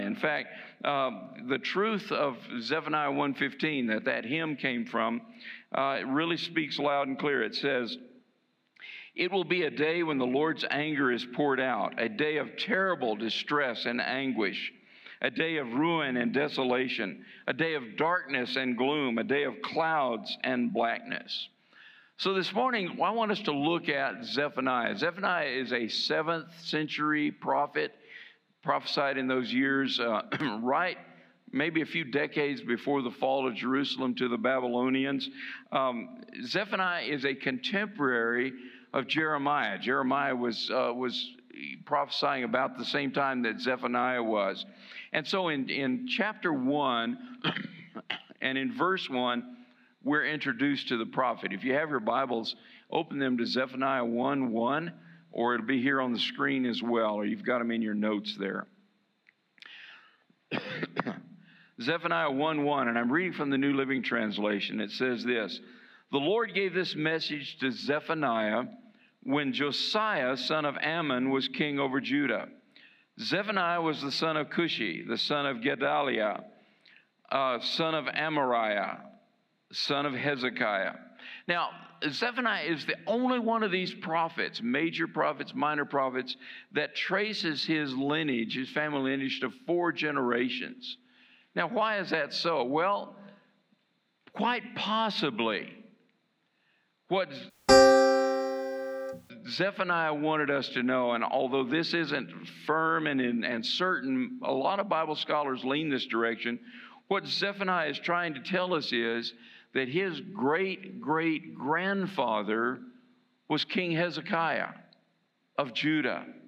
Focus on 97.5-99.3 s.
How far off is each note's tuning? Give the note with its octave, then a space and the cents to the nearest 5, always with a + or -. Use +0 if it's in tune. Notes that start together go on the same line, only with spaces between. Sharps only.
C4 +30 G4 +0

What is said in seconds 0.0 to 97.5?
In fact, uh, the truth of Zephaniah 1:15 that that hymn came from, uh, it really speaks loud and clear. It says, it will be a day when the Lord's anger is poured out, a day of terrible distress and anguish, a day of ruin and desolation, a day of darkness and gloom, a day of clouds and blackness. So this morning, I want us to look at Zephaniah. Zephaniah is a seventh century prophet, prophesied in those years, uh, right maybe a few decades before the fall of Jerusalem to the Babylonians. Um, Zephaniah is a contemporary of Jeremiah. Jeremiah was, uh, was prophesying about the same time that Zephaniah was. And so in, in chapter 1 and in verse 1, we're introduced to the prophet. If you have your Bibles, open them to Zephaniah 1 1, or it'll be here on the screen as well, or you've got them in your notes there. Zephaniah 1 1, and I'm reading from the New Living Translation. It says this The Lord gave this message to Zephaniah when Josiah, son of Amon, was king over Judah. Zephaniah was the son of Cushi, the son of Gedaliah, uh, son of Amariah, son of Hezekiah. Now, Zephaniah is the only one of these prophets, major prophets, minor prophets, that traces his lineage, his family lineage, to four generations. Now, why is that so? Well, quite possibly what